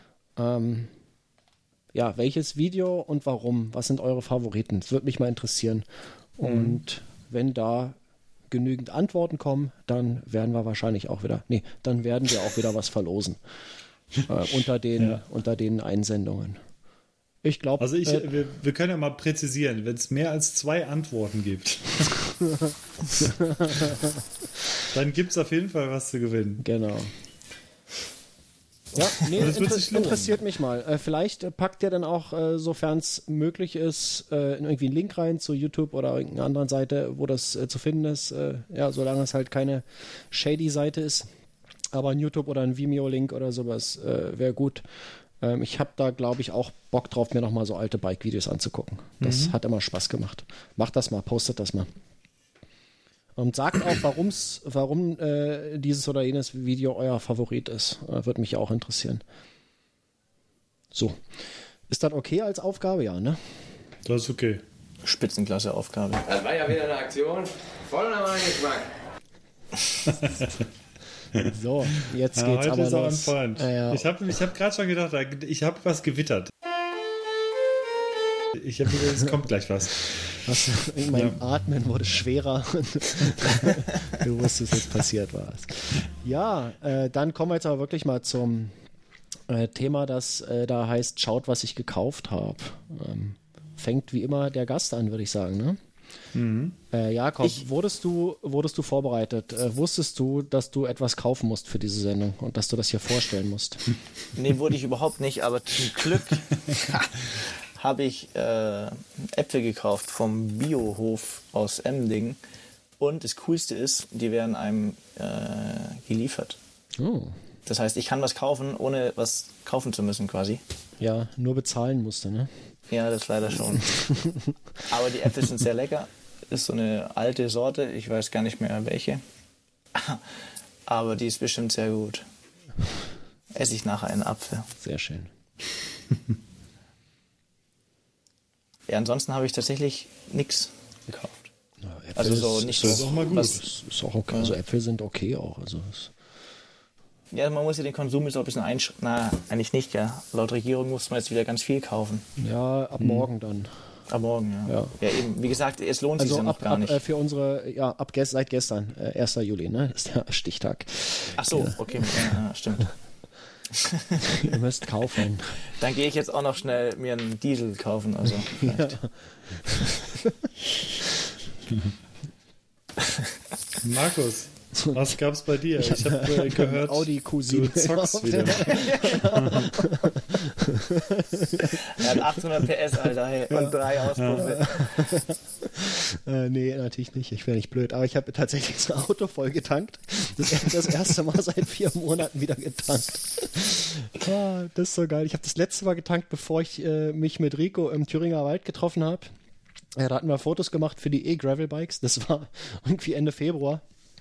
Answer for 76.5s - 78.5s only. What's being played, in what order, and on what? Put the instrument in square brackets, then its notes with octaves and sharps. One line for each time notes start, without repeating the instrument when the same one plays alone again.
[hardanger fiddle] F4
A4
A4
C5
A#4
A4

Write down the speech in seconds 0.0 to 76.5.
Ähm, ja, welches Video und warum? Was sind eure Favoriten? Das würde mich mal interessieren. Und wenn da genügend Antworten kommen, dann werden wir wahrscheinlich auch wieder, nee, dann werden wir auch wieder was verlosen. äh, unter, den, Ja. unter den Einsendungen. Ich glaube, Also ich, äh, wir, wir können ja mal präzisieren, wenn es mehr als zwei Antworten gibt, dann gibt es auf jeden Fall was zu gewinnen. Genau. Ja, nee, inter interessiert mich mal. Äh, vielleicht äh, packt ihr dann auch, äh, sofern es möglich ist, äh, in irgendwie einen Link rein zu YouTube oder irgendeiner anderen Seite, wo das äh, zu finden ist. Äh, ja, solange es halt keine shady Seite ist. Aber ein YouTube oder ein Vimeo-Link oder sowas wäre gut. Ähm, ich habe da, glaube ich, auch Bock drauf, mir nochmal so alte Bike-Videos anzugucken. Das hat immer Spaß gemacht. Macht das mal, postet das mal. Und sagt auch, warum's, warum äh, dieses oder jenes Video euer Favorit ist. Äh, Würde mich ja auch interessieren. So. Ist das okay als Aufgabe? Ja, ne? Das ist okay. Spitzenklasse Aufgabe. Das war ja wieder eine Aktion. Voll nach meinem Geschmack. So, jetzt Ja, geht's heute aber ist er los. point. Äh, ja. Ich habe ich hab gerade schon gedacht, ich habe was gewittert.